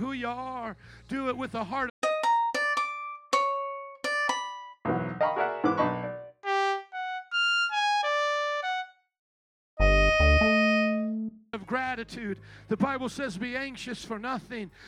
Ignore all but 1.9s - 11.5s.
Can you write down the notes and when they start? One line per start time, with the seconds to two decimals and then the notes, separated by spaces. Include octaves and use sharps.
2.03 D#5
2.23 A#5
2.54 D5
2.77 D6
3.33 C#5
4.04 D5
4.29 B5
4.85 B1 E2 G#2 E3 F#3
5.21 D#5 F5 G5 A#5 B5 C#6
5.36 F#4 G#4 A#4 D5 E5 F#5
5.64 G#2 E3 B4 D6
5.78 B1 D4 D#5 A5 B5 C#6
6.04 D5
6.46 G4
6.93 F#5
7.33 F6
7.72 G#5
8.04 D5
8.63 F#5
9.80 G1 D#5
10.20 D2
10.41 A3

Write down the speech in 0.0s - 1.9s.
who you are, do it with a heart